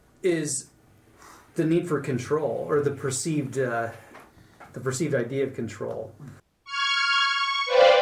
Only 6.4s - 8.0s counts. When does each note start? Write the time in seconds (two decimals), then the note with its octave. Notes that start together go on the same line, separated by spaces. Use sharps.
6.65 C#6 F6 G#6
7.28 C#6
7.65 B4 C5 D5 F5 G5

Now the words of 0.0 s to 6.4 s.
is the need for control or the perceived uh, the perceived idea of control